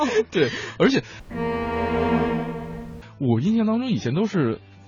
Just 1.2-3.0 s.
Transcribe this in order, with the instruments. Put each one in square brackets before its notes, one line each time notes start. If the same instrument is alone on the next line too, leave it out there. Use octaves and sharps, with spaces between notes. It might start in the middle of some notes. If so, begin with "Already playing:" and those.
[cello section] E2 A#3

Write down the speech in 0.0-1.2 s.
对，而且